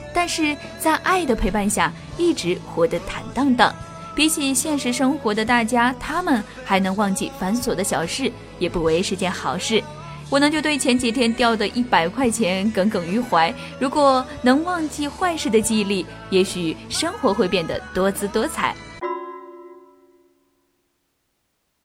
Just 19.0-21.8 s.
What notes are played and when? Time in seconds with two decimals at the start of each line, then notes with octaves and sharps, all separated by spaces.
19.01 C#4 F4 F#4 D5 B5 E6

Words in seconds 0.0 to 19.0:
但是在爱的陪伴下，一直活得坦荡荡。比起现实生活的大家，他们还能忘记繁琐的小事，也不为是件好事。我呢就对前几天掉的一百块钱耿耿于怀。如果能忘记坏事的记忆力，也许生活会变得多姿多彩。